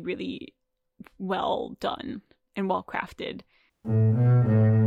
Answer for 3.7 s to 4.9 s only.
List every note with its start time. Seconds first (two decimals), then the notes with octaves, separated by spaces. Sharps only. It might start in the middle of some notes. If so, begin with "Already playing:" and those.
3.86 A2
4.16 B2
4.46 A2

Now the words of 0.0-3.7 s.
really well done and well crafted